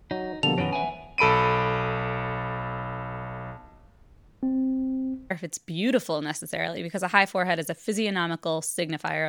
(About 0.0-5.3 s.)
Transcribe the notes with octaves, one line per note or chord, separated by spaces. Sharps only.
F#3 D#4
B2 D3 F3 G3 A#3 A4 F7
F#2 D#3 E3 B3 C#4 D7
E5 F#5 G#5
B1 A4 B5 D7 D#7
C4